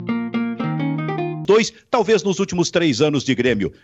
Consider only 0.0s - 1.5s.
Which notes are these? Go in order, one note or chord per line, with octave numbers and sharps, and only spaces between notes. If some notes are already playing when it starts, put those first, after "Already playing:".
Already playing: A#2 F3
A#3
A#3
D#3 A#3 C4
C#4
D#4
G4
F4